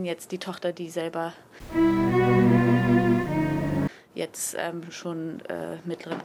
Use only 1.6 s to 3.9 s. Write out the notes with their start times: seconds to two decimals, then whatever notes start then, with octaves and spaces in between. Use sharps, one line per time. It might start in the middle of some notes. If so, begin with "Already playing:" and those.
1.72 B2 G3 B3 E4
2.11 F#4
2.50 F4
3.29 G2 D3 F3 A3 C#4 D#4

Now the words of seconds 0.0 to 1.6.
jetzt die Tochter, die selber